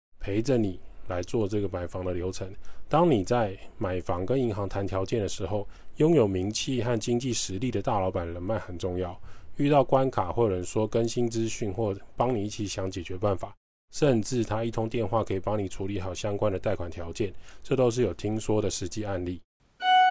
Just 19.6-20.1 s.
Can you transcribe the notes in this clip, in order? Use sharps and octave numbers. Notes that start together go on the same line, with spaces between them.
F#5